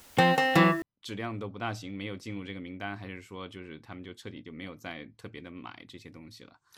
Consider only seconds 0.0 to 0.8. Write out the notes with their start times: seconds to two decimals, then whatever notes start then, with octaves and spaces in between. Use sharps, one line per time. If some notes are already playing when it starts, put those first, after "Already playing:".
0.18 F3 C4
0.38 C4
0.55 E3 F#3